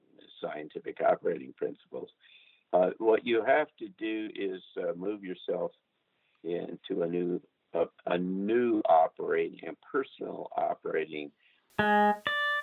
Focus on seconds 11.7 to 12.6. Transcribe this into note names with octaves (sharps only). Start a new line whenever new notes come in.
G#3
D5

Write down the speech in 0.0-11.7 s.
scientific operating principles. Uh, what you have to do is uh, move yourself into a new a, a new operating and personal operating